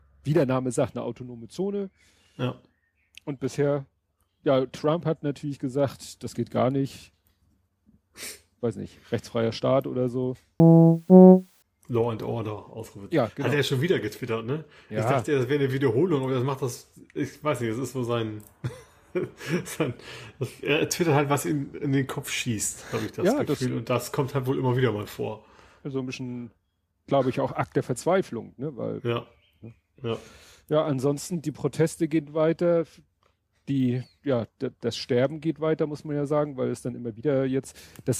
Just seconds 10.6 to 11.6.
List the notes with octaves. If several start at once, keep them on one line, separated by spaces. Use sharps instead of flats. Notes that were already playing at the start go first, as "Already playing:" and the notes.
Already playing: E3
F#3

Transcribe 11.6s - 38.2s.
Law and Order ausgerufen. Ja, genau. Hat er schon wieder getwittert, ne? Ja. Ich dachte, das wäre eine Wiederholung, aber das macht das, ich weiß nicht, das ist so sein, sein das, er twittert halt, was ihm in den Kopf schießt, habe ich das Ja, das- Gefühl. und das kommt halt wohl immer wieder mal vor. So ein bisschen, glaube ich, auch Akt der Verzweiflung, ne? Weil, Ja. Ja. ja, ansonsten, die Proteste gehen weiter. Die, ja, das Sterben geht weiter, muss man ja sagen, weil es dann immer wieder jetzt, das